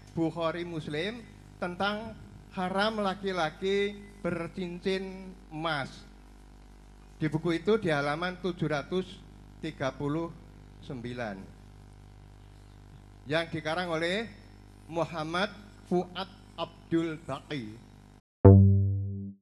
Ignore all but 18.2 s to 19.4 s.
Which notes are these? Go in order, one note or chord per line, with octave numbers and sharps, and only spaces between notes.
G2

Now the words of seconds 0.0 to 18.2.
Bukhari Muslim tentang haram laki-laki bercincin emas. Di buku itu di halaman 739 yang dikarang oleh Muhammad Fuad Abdul Baqi.